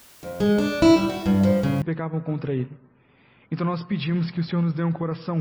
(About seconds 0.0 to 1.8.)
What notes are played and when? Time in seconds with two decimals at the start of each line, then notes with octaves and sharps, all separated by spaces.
0.23 F2
0.40 G#3
0.58 D4
0.82 E4
0.96 G3
1.09 F#4
1.26 G2
1.43 F3
1.63 C#3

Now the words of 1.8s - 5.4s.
pecavam contra ele. Então nós pedimos que o Senhor nos dê um coração